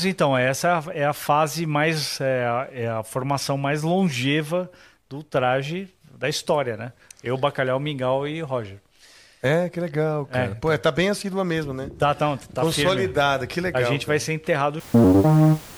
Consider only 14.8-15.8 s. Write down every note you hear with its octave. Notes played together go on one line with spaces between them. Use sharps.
A#2
F#2
G2
D#3